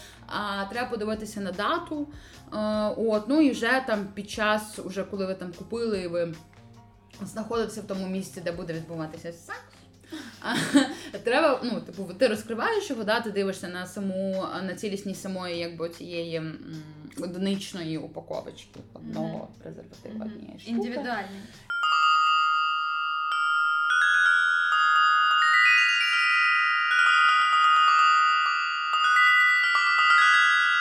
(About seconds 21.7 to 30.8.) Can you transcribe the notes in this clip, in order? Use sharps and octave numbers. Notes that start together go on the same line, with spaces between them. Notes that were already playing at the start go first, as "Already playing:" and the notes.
Already playing: F6
D#6
D6
D#6
D6
D#6
F6
F#6
G#6
F#6
F6
D#6
D#6
D#6
A#6
B6
D#7
F7
F7
D7
F6
F#6
F6
D#6
D#6
F6
F6
D#6
D#6
D#6
D6
D#6
D6
D#6
F#6
B6
B6
B6
F6
D6
D6
D#6
F6
G#6
F#6
G#6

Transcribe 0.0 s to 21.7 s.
А, треба подивитися на дату. Е, От, ну і вже там під час, уже коли ви там купили, і ви знаходитеся в тому місці, де буде відбуватися секс. Треба, ну, типу, ти розкриваєш його, да, ти дивишся на саму на цілісність самої якби цієї одиничної упаковочки одного презерватива. Мгм. однієї штуки. Индивидуальный.